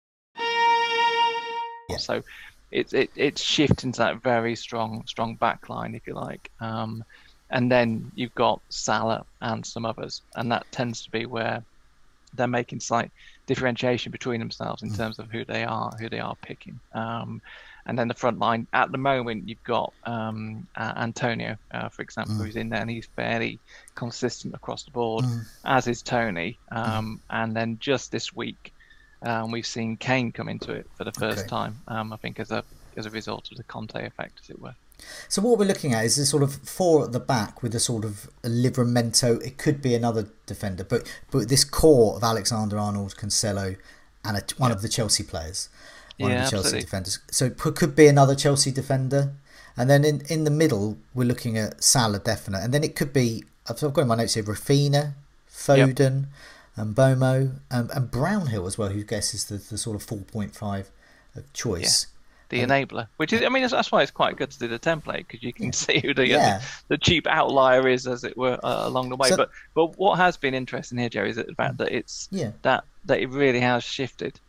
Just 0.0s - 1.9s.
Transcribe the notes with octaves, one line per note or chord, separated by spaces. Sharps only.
A#4 A#5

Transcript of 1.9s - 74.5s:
Yeah. So it's it, it's shifting to that very strong strong back line, if you like. Um, and then you've got Salah and some others, and that tends to be where they're making slight differentiation between themselves in terms of who they are, who they are picking. Um, and then the front line at the moment, you've got um, uh, Antonio, uh, for example, who's in there, and he's fairly consistent across the board, as is Toney. Um, And then just this week, um, we've seen Kane come into it for the first Okay. time. Um, I think as a as a result of the Conte effect, as it were. So what we're looking at is a sort of four at the back with a sort of a Livramento. It could be another defender, but but this core of Alexander Arnold, Cancelo, and a, one of the Chelsea players, one Yeah, of the Chelsea absolutely. defenders. So it could, be another Chelsea defender, and then in in the middle we're looking at Salah definite, and then it could be I've I've got in my notes here Raphinha, Foden, and Bowen, um, and Brownhill as well, who guesses the, the sort of four point five of choice. the enabler, which is, I mean, that's, why it's quite good to do the template because you can see who the, Yeah. the cheap outlier is, as it were, uh, along the way. So- but but what has been interesting here, Jerry, is the fact that it's Yeah. that that it really has shifted.